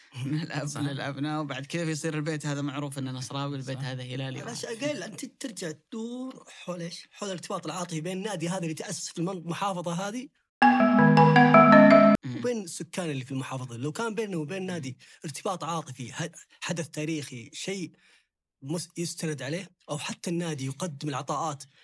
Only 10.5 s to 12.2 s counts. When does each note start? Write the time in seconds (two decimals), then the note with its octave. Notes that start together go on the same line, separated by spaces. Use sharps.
10.62 B3 G#5
10.80 G#3
10.99 D#3
11.17 D#3 G#5
11.36 B3 F#5
11.54 G#3
11.72 C#4 D#5
11.91 G#3 E5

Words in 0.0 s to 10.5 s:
من الاب صحيح. للابناء وبعد كذا بيصير البيت هذا معروف إنه نصراوي البيت صح. هذا هلالي علاش أقل أنت ترجع تدور حول إيش؟ حول الارتباط العاطفي بين النادي هذا اللي تأسس في المحافظة هذه.